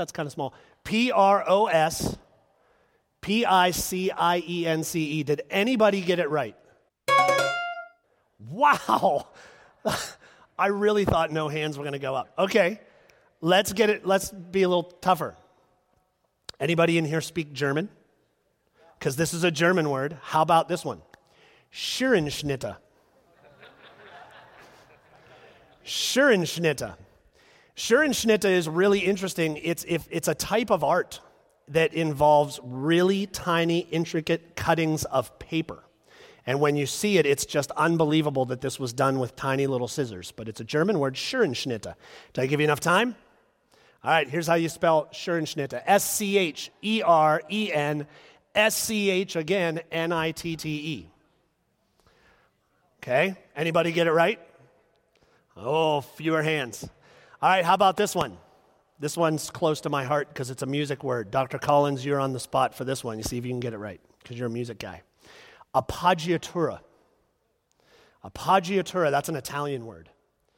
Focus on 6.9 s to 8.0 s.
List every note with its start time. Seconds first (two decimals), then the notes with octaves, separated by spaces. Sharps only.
7.08 C#5
7.18 F#5
7.28 C#5
7.38 F5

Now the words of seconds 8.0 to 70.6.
Wow. I really thought no hands were going to go up. Okay. Let's get it, let's be a little tougher. Anybody in here speak German? Because this is a German word. How about this one? Scherenschnitte. Scherenschnitte. Scherenschnitte is really interesting. It's, if, it's a type of art that involves really tiny, intricate cuttings of paper. And when you see it, it's just unbelievable that this was done with tiny little scissors. But it's a German word, Scherenschnitte. Did I give you enough time? All right, here's how you spell Scherenschnitte S C H E R E N S C H again, N I T T E. Okay, anybody get it right? Oh, fewer hands. All right, how about this one? This one's close to my heart because it's a music word. Dr. Collins, you're on the spot for this one. You see if you can get it right because you're a music guy. Appoggiatura. Appoggiatura, that's an Italian word.